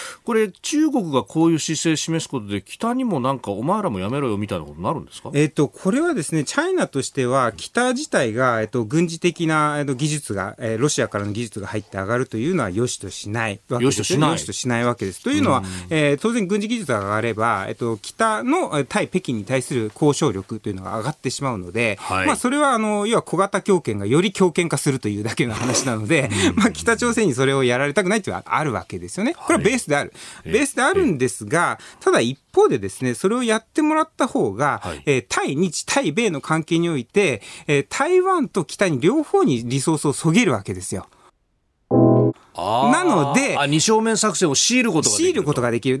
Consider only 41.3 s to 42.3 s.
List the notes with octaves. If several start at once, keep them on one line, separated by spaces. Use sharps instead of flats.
B2 G#3 C4 E4